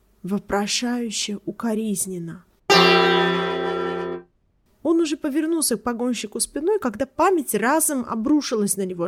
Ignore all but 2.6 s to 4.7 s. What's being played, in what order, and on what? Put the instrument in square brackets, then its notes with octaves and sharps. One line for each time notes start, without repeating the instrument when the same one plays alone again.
[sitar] F2 C4 G4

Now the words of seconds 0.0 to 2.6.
вопрошающе укоризненно.